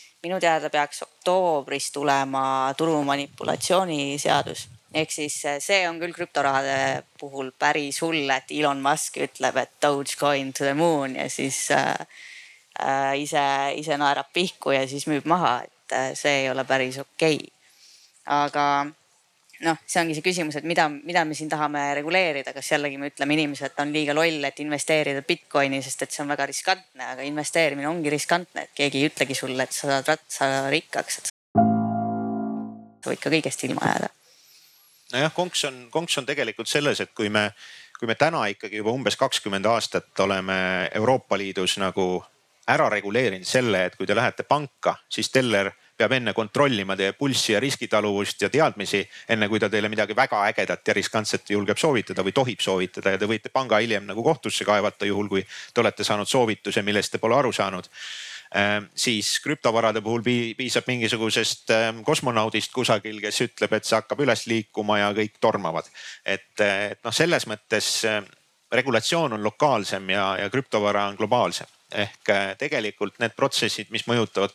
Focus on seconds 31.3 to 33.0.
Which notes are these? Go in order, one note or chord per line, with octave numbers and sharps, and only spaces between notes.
A1 F5